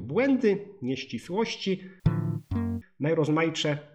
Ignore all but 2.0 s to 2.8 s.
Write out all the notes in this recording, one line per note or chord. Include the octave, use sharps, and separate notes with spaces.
A2 D3 E3 F3
F#2 A#3